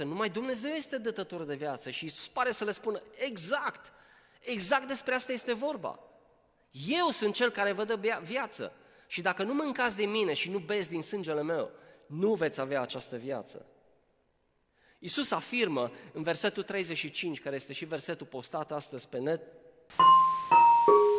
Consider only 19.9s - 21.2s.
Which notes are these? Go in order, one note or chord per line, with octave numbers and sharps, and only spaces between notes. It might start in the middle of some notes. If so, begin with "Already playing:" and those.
C6
A#5
G#4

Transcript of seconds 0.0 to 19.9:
Numai Dumnezeu este dătător de viață și Isus pare să le spună exact, exact despre asta este vorba. Eu sunt cel care vă dă viață. Și dacă nu mâncați de mine și nu beți din sângele meu, nu veți avea această viață. Iisus afirmă în versetul 35, care este și versetul postat astăzi pe net,